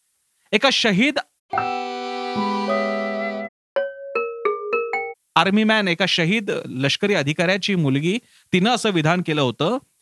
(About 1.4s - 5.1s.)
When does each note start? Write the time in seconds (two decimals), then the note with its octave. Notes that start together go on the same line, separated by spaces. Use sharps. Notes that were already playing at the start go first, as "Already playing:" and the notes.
1.53 B3 G4 F#5 G5 E6
2.36 G#3 B5
2.68 C#5 E5 D#6
3.76 C#5
4.15 A#4
4.45 G#4
4.73 A#4
4.93 G5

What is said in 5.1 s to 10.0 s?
आर्मी मॅन एका शहीद लष्करी अधिकाऱ्याची मुलगी तिनं असं विधान केलं होतं